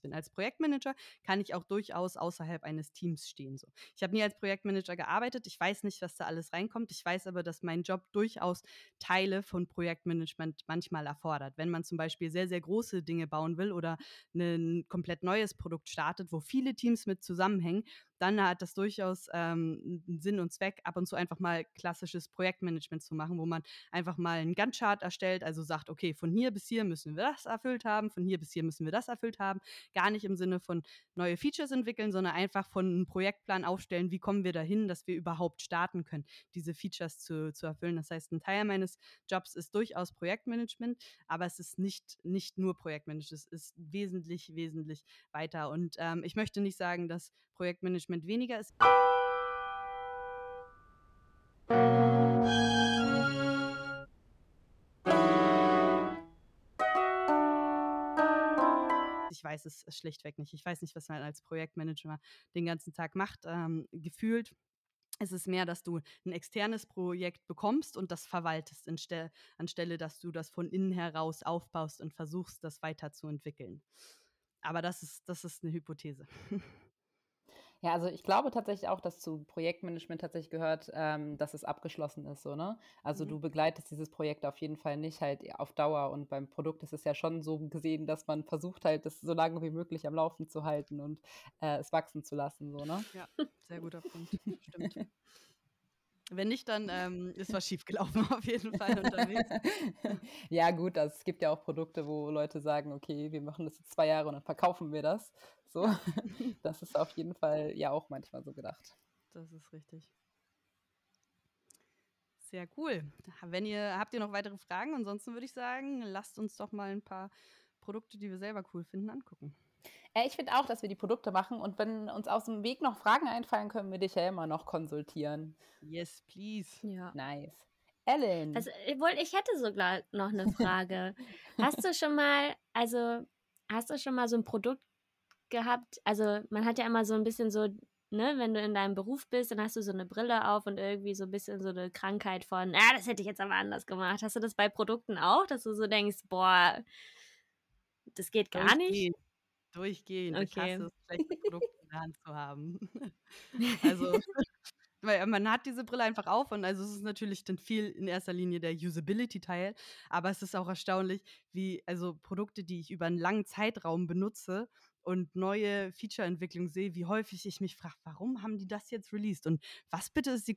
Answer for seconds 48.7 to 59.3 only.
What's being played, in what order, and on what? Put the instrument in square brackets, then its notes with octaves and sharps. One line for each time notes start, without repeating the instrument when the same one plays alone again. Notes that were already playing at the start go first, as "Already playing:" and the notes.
[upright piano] B4 G5 B5 D6 E6 F#6
[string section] B2 F#3 C#4 [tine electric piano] A#3 F#5
[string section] A1 G#5 G6
C#3 C#4 F6
[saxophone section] G2 A3 D#4 [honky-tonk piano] E3 E4 [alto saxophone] F#3 [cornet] F#4
[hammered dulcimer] D#5 F#5
F#4 E5
D4
D4 D#4
C4 E4
B5